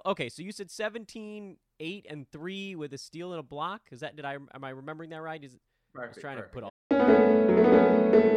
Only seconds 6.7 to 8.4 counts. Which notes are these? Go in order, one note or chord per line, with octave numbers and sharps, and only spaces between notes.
C#4
B3
A3 C#4
F#3
A3
B3
A3 C#4
A3